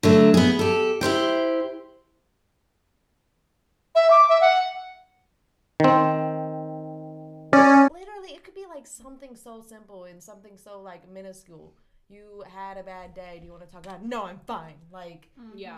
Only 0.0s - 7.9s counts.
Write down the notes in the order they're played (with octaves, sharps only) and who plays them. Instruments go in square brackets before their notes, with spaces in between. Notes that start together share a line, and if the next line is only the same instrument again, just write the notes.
[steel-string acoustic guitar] D3 F#3 A3
B3 G#4
G4 A4
E4 G4 C5 G5
[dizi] E5
D6
E5
F#5
[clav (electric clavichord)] D#3 C4
[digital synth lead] C#4 [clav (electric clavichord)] D5